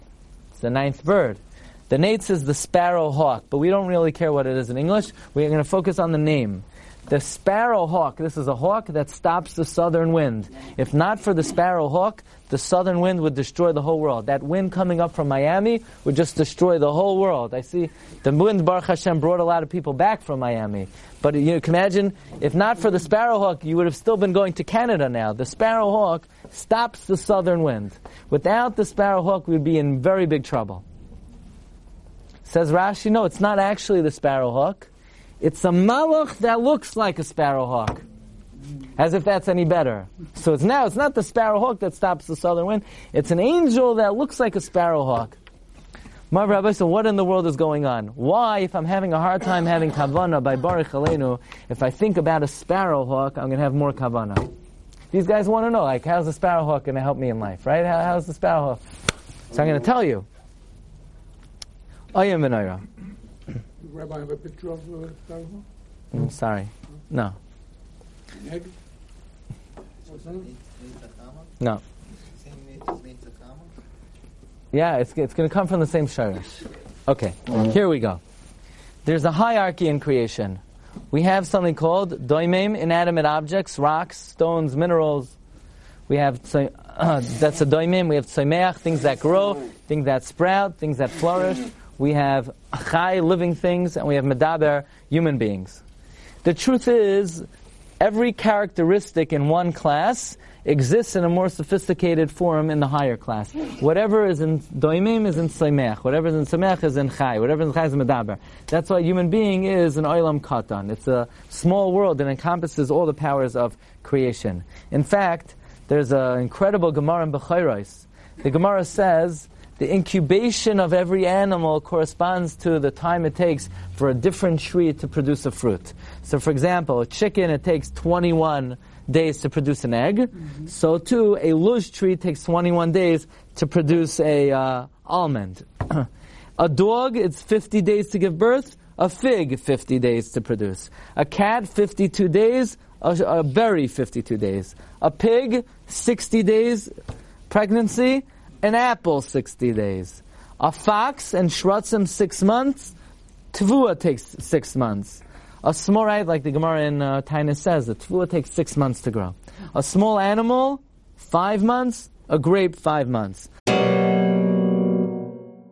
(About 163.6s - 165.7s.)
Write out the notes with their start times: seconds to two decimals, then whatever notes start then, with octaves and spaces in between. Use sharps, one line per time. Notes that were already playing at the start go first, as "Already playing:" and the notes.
163.67 B2 F#3 G3 A#3